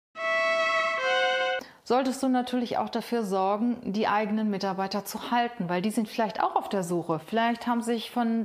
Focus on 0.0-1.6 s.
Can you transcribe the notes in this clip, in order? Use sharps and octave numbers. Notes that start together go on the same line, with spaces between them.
E5 C#6
C5 F#5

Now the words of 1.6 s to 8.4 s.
solltest du natürlich auch dafür sorgen, die eigenen Mitarbeiter zu halten, weil die sind vielleicht auch auf der Suche. Vielleicht haben sich von